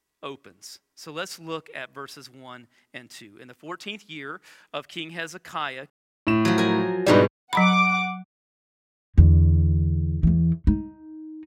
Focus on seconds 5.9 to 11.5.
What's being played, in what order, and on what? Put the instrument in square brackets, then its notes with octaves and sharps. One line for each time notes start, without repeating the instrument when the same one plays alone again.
[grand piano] A2 E7
[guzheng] F3 F#3
A#4 G#5
[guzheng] G#2 B2 G3 [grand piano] D4 D#4 B4
[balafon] F#3 A#5 B5 [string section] F#5 D6
[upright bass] E2 D3
E2 E3
D#4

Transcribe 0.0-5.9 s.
opens. So let's look at verses 1 and 2. In the 14th year of King Hezekiah,